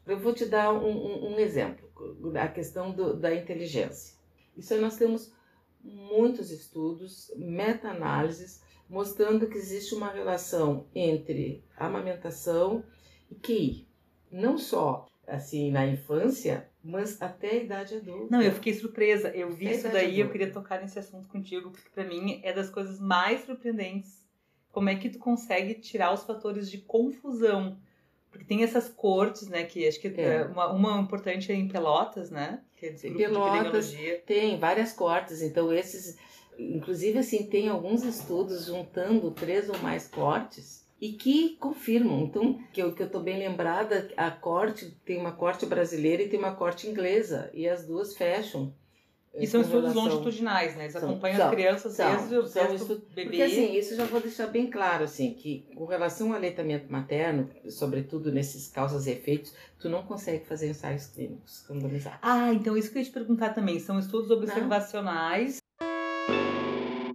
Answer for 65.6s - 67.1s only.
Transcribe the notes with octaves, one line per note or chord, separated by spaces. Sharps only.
E4 C#5
G1 B3 F#4 G4 A5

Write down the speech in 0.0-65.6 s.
Eu vou te dar um, um, um exemplo, a questão do, da inteligência. Isso aí nós temos muitos estudos, meta-análises, mostrando que existe uma relação entre amamentação e QI. Não só assim na infância, mas até a idade adulta. Não, eu fiquei surpresa. Eu vi até isso daí, adulta. eu queria tocar nesse assunto contigo, porque para mim é das coisas mais surpreendentes. Como é que tu consegue tirar os fatores de confusão? Porque tem essas cortes, né? Que acho que é. uma, uma importante é em Pelotas, né? Que é em Pelotas tem várias cortes, então esses, inclusive assim, tem alguns estudos juntando três ou mais cortes e que confirmam. Então, que eu, que eu tô bem lembrada, a corte, tem uma corte brasileira e tem uma corte inglesa, e as duas fecham. E são estudos relação... longitudinais, né? Eles são, acompanham são, as crianças são, desde, o desde estu... bebê. Porque assim, isso já vou deixar bem claro, assim, que com relação ao aleitamento materno, sobretudo nesses causas e efeitos, tu não consegue fazer ensaios clínicos randomizados. Ah, então isso que eu ia te perguntar também, são estudos observacionais?